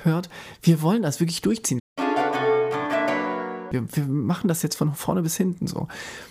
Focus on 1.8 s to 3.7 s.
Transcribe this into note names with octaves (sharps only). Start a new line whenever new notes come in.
C#4 D4 E4 F4 G#4
F#4 B4 C5 D5 F5 F#5
C3 C#4 F#4 A4
F#2 A2 D4
G#2 A#3 D4 G#4 E5
F#3 A#3 B4 C#5